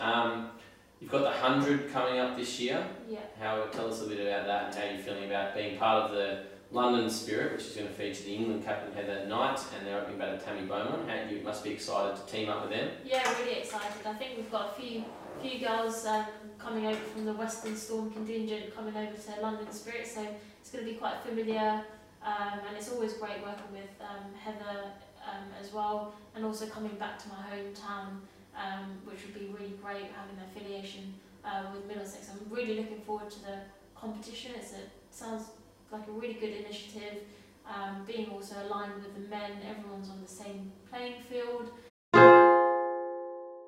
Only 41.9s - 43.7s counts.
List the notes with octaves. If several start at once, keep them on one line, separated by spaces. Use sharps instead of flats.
F4 G#4 C5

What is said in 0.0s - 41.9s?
Um, you've got the 100 coming up this year. Yeah. How tell us a bit about that and how you're feeling about being part of the London Spirit, which is going to feature the England captain Heather Knight and their opening batter Tammy Beaumont. How, you must be excited to team up with them. Yeah, really excited. I think we've got a few few girls um, coming over from the Western Storm contingent coming over to London Spirit, so it's going to be quite familiar. Um, and it's always great working with um, Heather um, as well, and also coming back to my hometown, um, which would be really great having the affiliation uh, with Middlesex. I'm really looking forward to the competition. It's a sounds like a really good initiative. Um, being also aligned with the men, everyone's on the same playing field,